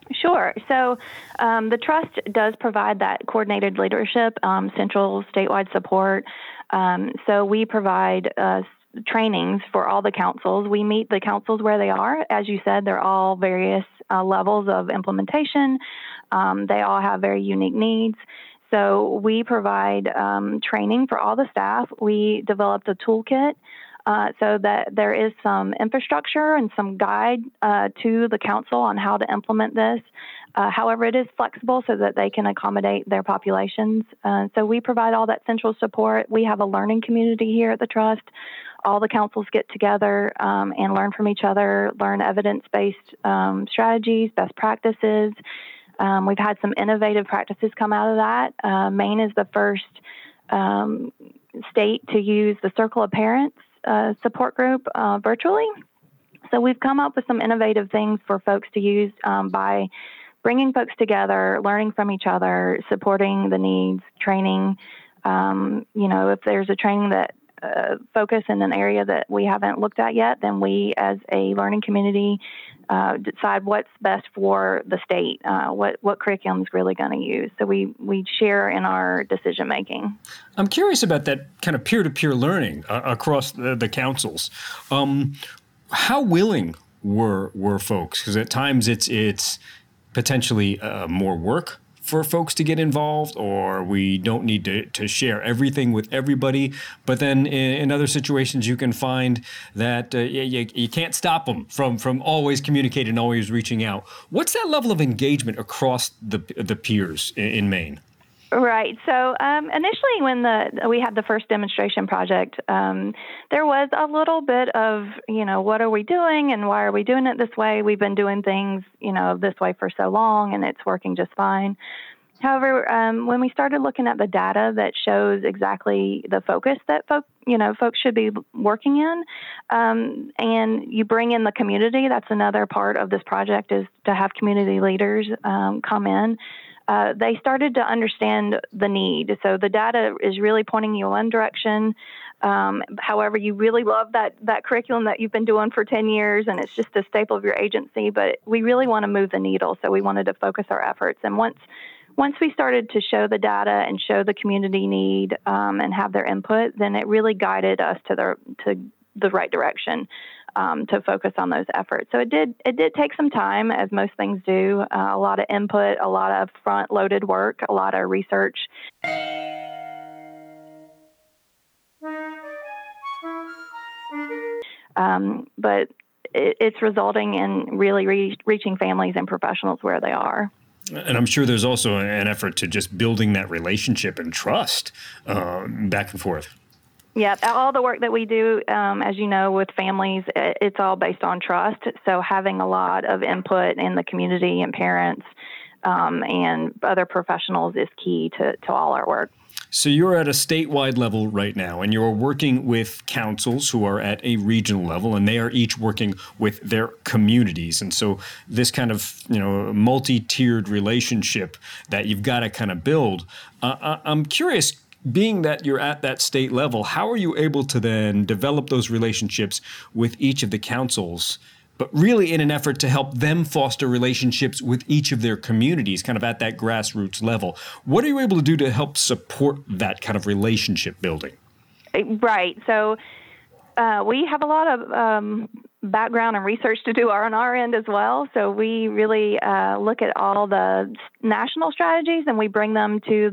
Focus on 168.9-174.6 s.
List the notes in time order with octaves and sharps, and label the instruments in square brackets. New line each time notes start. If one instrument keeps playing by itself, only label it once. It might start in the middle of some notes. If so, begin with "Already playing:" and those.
[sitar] D#3 D#5 [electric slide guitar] F5 F#5
[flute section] D#4
D5
G#5
C#6
E4
F6
A#5
D4
A#4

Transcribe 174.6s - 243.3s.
um, but it, it's resulting in really re- reaching families and professionals where they are. And I'm sure there's also an effort to just building that relationship and trust uh, back and forth. Yeah, all the work that we do, um, as you know, with families, it's all based on trust. So having a lot of input in the community and parents um, and other professionals is key to, to all our work. So you're at a statewide level right now, and you're working with councils who are at a regional level, and they are each working with their communities. And so this kind of you know multi-tiered relationship that you've got to kind of build. Uh, I'm curious being that you're at that state level, how are you able to then develop those relationships with each of the councils but really in an effort to help them foster relationships with each of their communities, kind of at that grassroots level. What are you able to do to help support that kind of relationship building? Right. So uh, we have a lot of um, background and research to do on our end as well. So we really uh, look at all the national strategies and we bring them to